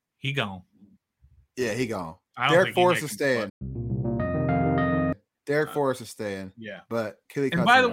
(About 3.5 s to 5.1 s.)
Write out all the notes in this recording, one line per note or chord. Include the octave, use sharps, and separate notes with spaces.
C2
A#2
C2
A#2
F2 D#5
C3 D#3
F2 F5
C3 D#3
F2 D#5
D#3